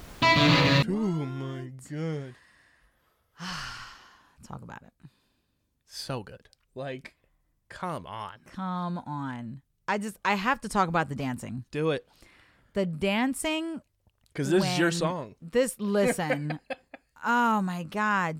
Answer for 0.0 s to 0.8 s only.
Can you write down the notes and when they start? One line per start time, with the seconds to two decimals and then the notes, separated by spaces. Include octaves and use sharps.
0.23 E4
0.36 D3
0.48 C#3 E3
0.65 C#3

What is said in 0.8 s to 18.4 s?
Oh my god. Talk about it. So good. Like, come on. Come on. I just I have to talk about the dancing. Do it. The dancing Because this is your song. This listen. oh my god!